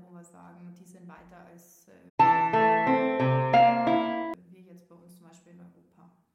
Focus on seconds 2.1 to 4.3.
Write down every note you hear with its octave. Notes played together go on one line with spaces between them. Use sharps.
E3 A5
A3
C4
C3
A#3 F5
E4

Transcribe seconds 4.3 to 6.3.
wir jetzt bei uns zum Beispiel in Europa?